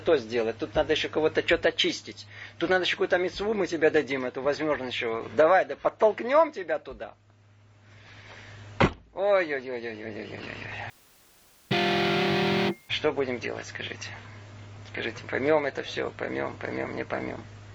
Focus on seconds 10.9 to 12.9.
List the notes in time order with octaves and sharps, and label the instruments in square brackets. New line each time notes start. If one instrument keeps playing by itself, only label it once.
[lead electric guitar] G3 F4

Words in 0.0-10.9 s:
то сделать. Тут надо еще кого-то что-то очистить. Тут надо еще какую-то мецву мы тебе дадим, эту возможность еще. Давай, да подтолкнем тебя туда. Ой-ой-ой-ой-ой-ой-ой.